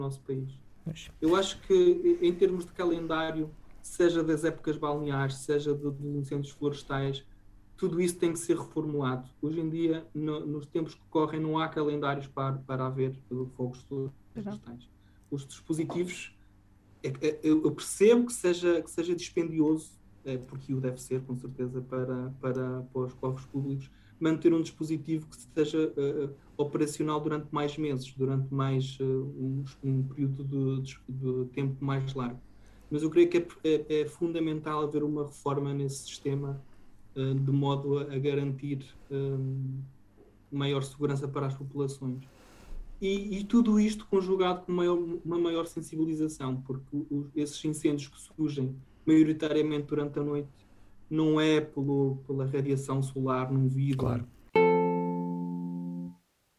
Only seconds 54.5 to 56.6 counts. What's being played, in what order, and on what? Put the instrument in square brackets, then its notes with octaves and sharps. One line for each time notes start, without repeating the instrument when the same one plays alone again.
[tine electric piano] F3 C4 [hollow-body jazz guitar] A4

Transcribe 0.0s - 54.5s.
nosso país. Eu acho que, em termos de calendário, seja das épocas balneares, seja dos incêndios florestais, tudo isso tem que ser reformulado. Hoje em dia, no, nos tempos que correm, não há calendários para, para haver fogos florestais. Os dispositivos, é, é, eu percebo que seja, que seja dispendioso, é, porque o deve ser, com certeza, para, para, para os cofres públicos, manter um dispositivo que esteja uh, operacional durante mais meses, durante mais uh, um, um, período de, de, tempo mais largo. Mas eu creio que é, é, é fundamental haver uma reforma nesse sistema eh, de modo a, garantir um, maior segurança para as populações. E, e, tudo isto conjugado com maior, uma maior sensibilização, porque os, esses incêndios que surgem maioritariamente durante a noite não é pelo, pela radiação solar num vidro, claro.